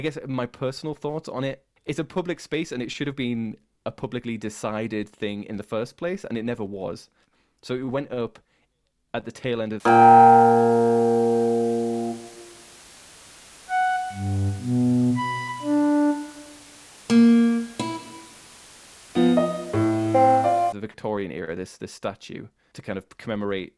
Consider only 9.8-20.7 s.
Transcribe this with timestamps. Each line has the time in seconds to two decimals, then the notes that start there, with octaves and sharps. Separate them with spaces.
9.85 A#2 G5
13.69 F#5
14.12 G2
14.60 B2
15.17 B5
15.62 D4
17.10 A#3
17.79 E4
19.15 F3 B3
19.37 D#5
19.73 A2
20.14 C4
20.44 F4 D5